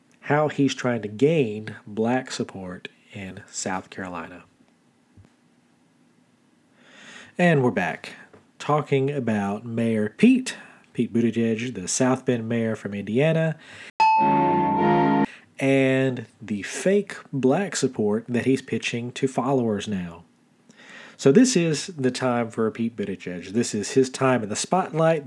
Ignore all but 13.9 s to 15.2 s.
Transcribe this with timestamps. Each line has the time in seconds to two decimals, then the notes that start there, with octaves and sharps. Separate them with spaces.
14.00 A5
14.19 F#2 D#3 G#3 C#4 F4
14.77 D#3 G#3 C#4 F4 A#4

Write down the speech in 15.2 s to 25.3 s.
and the fake black support that he's pitching to followers now. So this is the time for Pete Buttigieg. This is his time in the spotlight.